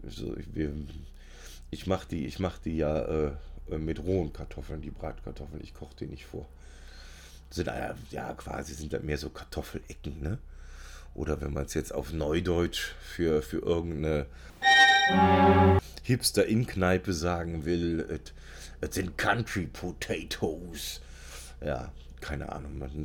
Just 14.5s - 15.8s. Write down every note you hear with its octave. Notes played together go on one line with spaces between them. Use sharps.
G5 A#6
F#2 F#3 G3 C#4